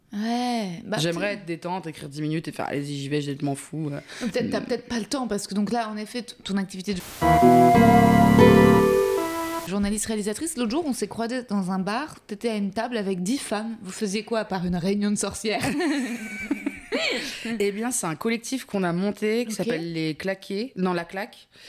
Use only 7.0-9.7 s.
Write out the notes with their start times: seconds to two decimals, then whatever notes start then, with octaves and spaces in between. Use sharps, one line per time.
7.22 D#2 E3 F5 B5
7.42 B2 E3
7.75 D1 A#2 A#3 B5
8.38 G4 A4 B4
9.18 E4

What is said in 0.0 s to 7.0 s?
Ouais. bah, J'aimerais être détente, écrire 10 minutes et faire allez-y, j'y vais, je m'en fous. euh. Peut-être t'as peut-être pas le temps parce que donc là en effet ton activité de